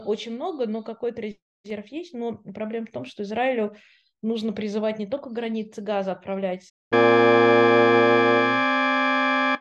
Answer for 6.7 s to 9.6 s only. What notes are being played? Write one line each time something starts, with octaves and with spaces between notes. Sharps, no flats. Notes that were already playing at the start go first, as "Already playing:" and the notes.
A#2 C4 D5 G#5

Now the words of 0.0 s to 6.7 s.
очень много, но какой-то резерв есть, но проблема в том, что Израилю нужно призывать не только границы газа отправлять